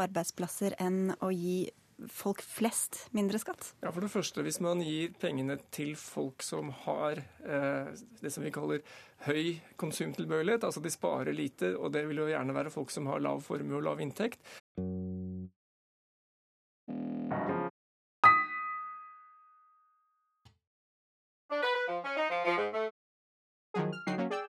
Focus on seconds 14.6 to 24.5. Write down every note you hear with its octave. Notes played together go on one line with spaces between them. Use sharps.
F#2
E1
G1 F#2 B2
C#3 F3
D#6 B6
D4
B4
B4
F3
C#4
D#4
F3
F3
G#2
A3
D#3 F3 F#3 G#4
F6
D3 F#3 D#4 F#4 G5 C7
F#3 A#3 C#4
G#4 D5 G5 E6